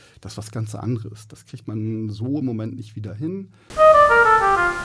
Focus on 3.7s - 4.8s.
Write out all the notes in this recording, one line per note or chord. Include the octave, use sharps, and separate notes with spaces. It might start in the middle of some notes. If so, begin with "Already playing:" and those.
D#5
D5
A#4
A4
G4
F4